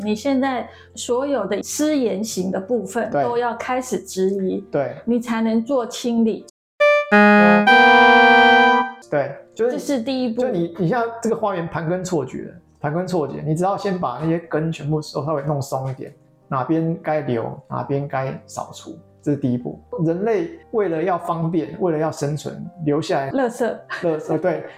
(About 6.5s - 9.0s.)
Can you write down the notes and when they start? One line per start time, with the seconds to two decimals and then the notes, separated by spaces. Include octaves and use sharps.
6.80 D5
7.12 G#3
7.37 F3
7.67 A#3 B3 G5 B5